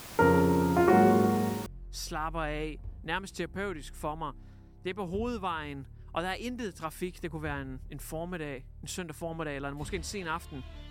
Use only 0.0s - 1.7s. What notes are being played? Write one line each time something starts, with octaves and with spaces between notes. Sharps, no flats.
F2 C#3 F3 A#4
F4
G#2 F#3 A#3 F#4